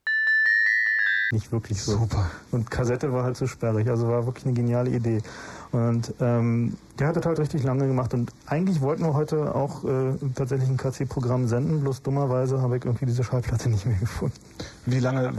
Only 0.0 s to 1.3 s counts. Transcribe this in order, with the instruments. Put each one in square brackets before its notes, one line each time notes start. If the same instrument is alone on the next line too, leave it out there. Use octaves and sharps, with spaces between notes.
[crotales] A6
A6
A#6
B6
A6
G#6
G6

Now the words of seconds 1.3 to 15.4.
nicht wirklich so. Super. Und Kassette war halt so sperrig, also war wirklich eine geniale Idee. Und ähm, der hat das halt richtig lange gemacht und eigentlich wollten wir heute auch äh, tatsächlich ein KC-Programm senden, bloß dummerweise habe ich irgendwie diese Schallplatte nicht mehr gefunden. Wie lange,